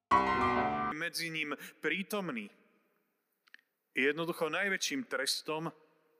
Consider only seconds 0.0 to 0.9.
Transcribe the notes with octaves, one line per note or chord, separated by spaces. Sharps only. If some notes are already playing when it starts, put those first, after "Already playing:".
C2 B5 C#6
A#5 C6
B2
C6 D6
D2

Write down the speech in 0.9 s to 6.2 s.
medzi ním prítomný, je jednoducho najväčším trestom,